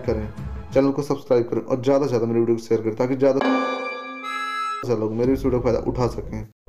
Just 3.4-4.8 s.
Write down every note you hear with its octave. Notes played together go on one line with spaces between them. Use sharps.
C4 B4 D6 G#6
G#4 E6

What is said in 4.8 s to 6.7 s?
से लोग मेरे इस वीडियो का फ़ायदा उठा सकें।